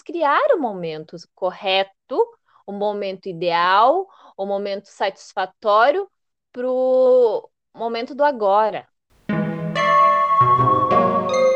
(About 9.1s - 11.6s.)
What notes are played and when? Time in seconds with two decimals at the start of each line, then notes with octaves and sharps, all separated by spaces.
9.29 E3 G#3
9.76 D5 E5 C#6 C7
10.41 B2
10.59 G#2 C3
10.91 F#3 G#3 A#3
11.29 C5 D#6 C7